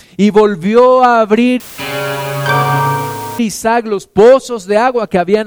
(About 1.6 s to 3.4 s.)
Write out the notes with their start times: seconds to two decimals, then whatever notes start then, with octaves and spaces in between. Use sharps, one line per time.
1.79 C#3 G3 C4
2.46 A2 B3 D#4 A#4 D6 G6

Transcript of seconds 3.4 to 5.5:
Isaac los pozos de agua que habían